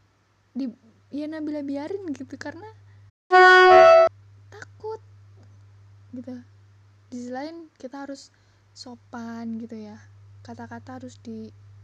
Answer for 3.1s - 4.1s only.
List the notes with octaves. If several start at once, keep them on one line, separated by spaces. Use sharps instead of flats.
F#4
E5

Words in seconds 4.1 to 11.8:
takut gitu. Di sisi lain kita harus sopan gitu ya. Kata-kata harus di